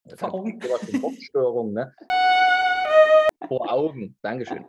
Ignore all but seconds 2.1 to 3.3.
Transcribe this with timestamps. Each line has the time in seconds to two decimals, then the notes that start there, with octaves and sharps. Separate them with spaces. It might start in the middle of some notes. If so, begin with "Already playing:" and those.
Already playing: F#5
2.88 D#5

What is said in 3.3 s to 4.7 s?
Vor Augen. Dankeschön.